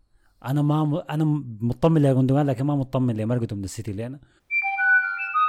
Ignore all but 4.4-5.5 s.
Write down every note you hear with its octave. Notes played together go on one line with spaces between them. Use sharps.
D7
G5
F#6
F6
E7
D#6